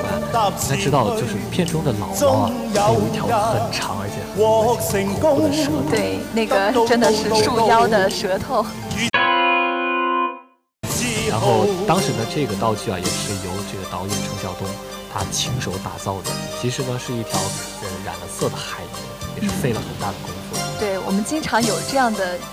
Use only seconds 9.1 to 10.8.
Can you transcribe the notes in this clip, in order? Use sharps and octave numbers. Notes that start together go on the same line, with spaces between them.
C4 F4 B4 C#5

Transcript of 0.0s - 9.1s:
应该知道就是片中的老猫啊，它有一条很长而且很恐怖的舌头。对，那个真的是束腰的舌头。